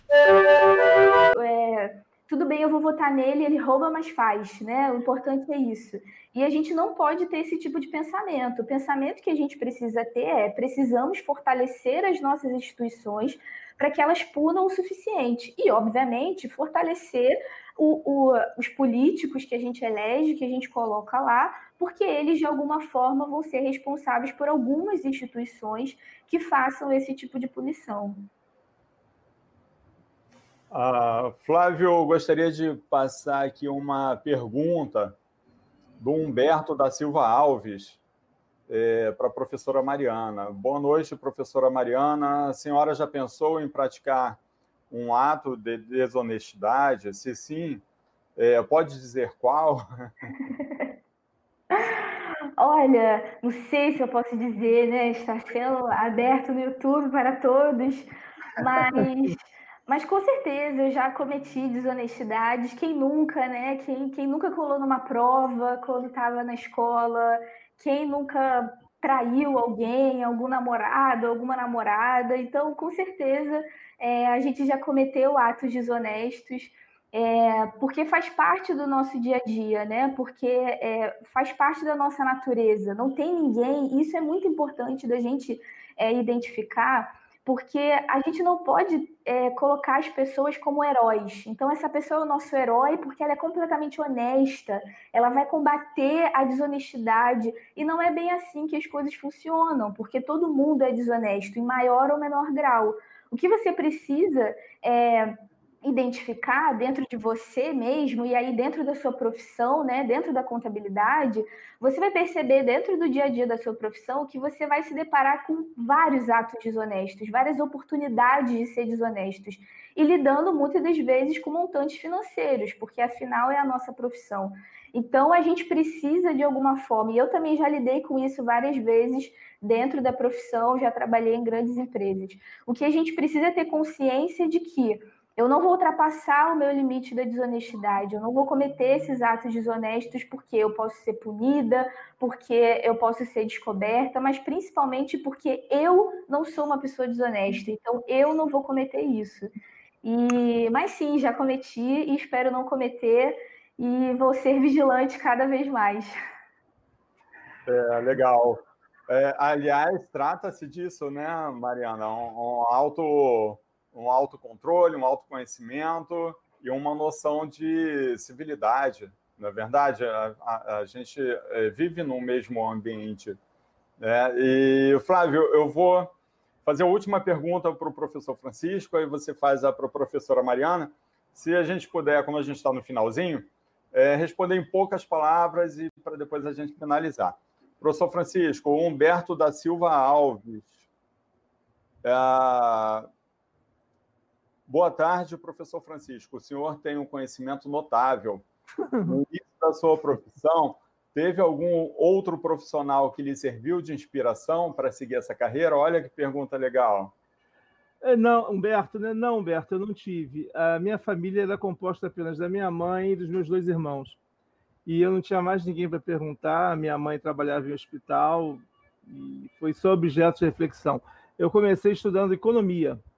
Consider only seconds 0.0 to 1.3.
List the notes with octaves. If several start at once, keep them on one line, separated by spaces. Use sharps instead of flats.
D5 A5
G4
D5 A5
G4
B4 E5 B5
G4
B4 E5 B5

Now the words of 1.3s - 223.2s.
É, tudo bem, eu vou votar nele, ele rouba, mas faz, né? O importante é isso. E a gente não pode ter esse tipo de pensamento. O pensamento que a gente precisa ter é: precisamos fortalecer as nossas instituições para que elas punam o suficiente. E, obviamente, fortalecer o, o, os políticos que a gente elege, que a gente coloca lá, porque eles, de alguma forma, vão ser responsáveis por algumas instituições que façam esse tipo de punição. Uh, Flávio, gostaria de passar aqui uma pergunta do Humberto da Silva Alves é, para a professora Mariana. Boa noite, professora Mariana. A senhora já pensou em praticar um ato de desonestidade? Se sim, é, pode dizer qual? Olha, não sei se eu posso dizer, né? Está sendo aberto no YouTube para todos, mas mas com certeza eu já cometi desonestidades. Quem nunca, né? Quem, quem nunca colou numa prova quando estava na escola? Quem nunca traiu alguém, algum namorado, alguma namorada? Então, com certeza, é, a gente já cometeu atos desonestos. É, porque faz parte do nosso dia a dia, né? Porque é, faz parte da nossa natureza. Não tem ninguém, isso é muito importante da gente é, identificar, porque a gente não pode é, colocar as pessoas como heróis. Então, essa pessoa é o nosso herói porque ela é completamente honesta, ela vai combater a desonestidade, e não é bem assim que as coisas funcionam, porque todo mundo é desonesto, em maior ou menor grau. O que você precisa é identificar dentro de você mesmo e aí dentro da sua profissão, né, dentro da contabilidade, você vai perceber dentro do dia a dia da sua profissão que você vai se deparar com vários atos desonestos, várias oportunidades de ser desonestos e lidando muitas das vezes com montantes financeiros, porque afinal é a nossa profissão. Então a gente precisa de alguma forma, e eu também já lidei com isso várias vezes dentro da profissão, já trabalhei em grandes empresas. O que a gente precisa é ter consciência de que eu não vou ultrapassar o meu limite da desonestidade, eu não vou cometer esses atos desonestos porque eu posso ser punida, porque eu posso ser descoberta, mas principalmente porque eu não sou uma pessoa desonesta, então eu não vou cometer isso. E, mas sim, já cometi e espero não cometer. e vou ser vigilante cada vez mais. É, legal. É, aliás, trata-se disso, né, Mariana? Um, um, um autocontrole, um autoconhecimento e uma noção de civilidade. Na é verdade, a, a, a gente é, vive no mesmo ambiente. Né? E, Flávio, eu vou fazer a última pergunta para o professor Francisco, aí você faz a para a professora Mariana. Se a gente puder, como a gente está no finalzinho, é, responder em poucas palavras e para depois a gente finalizar. Professor Francisco, Humberto da Silva Alves. É... Boa tarde, professor Francisco. O senhor tem um conhecimento notável. No início da sua profissão, teve algum outro profissional que lhe serviu de inspiração para seguir essa carreira? Olha que pergunta legal. É, não, Humberto, né? não, Humberto, eu não tive. A minha família era composta apenas da minha mãe e dos meus dois irmãos e eu não tinha mais ninguém para perguntar. Minha mãe trabalhava em hospital e foi só objeto de reflexão. Eu comecei estudando economia